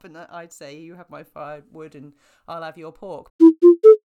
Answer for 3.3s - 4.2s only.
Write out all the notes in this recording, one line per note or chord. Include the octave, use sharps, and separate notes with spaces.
E4
F4
A4